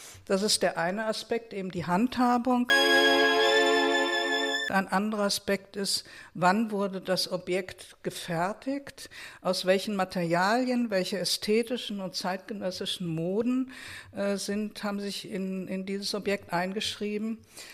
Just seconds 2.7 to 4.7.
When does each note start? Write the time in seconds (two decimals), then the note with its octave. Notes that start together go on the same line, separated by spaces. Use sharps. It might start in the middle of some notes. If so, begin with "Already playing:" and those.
Already playing: C#4 F4 A4 G#6
3.39 A6
3.91 A6